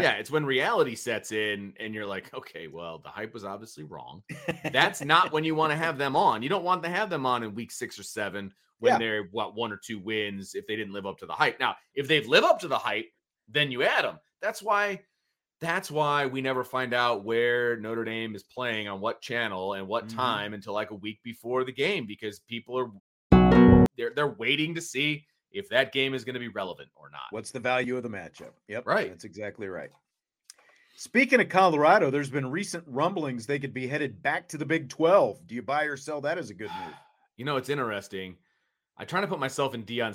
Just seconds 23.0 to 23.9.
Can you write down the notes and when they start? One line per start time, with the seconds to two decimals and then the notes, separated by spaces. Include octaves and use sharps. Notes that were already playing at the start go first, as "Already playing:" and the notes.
23.32 B1 C#3 F#3
23.51 B2 A#4
23.68 D1 F#2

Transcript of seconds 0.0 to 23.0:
Yeah, it's when reality sets in and you're like, okay, well, the hype was obviously wrong. That's not when you want to have them on. You don't want to have them on in week six or seven when Yeah. they're what one or two wins if they didn't live up to the hype. Now, if they've live up to the hype, then you add them. That's why That's why we never find out where Notre Dame is playing on what channel and what Mhm. time until like a week before the game because people are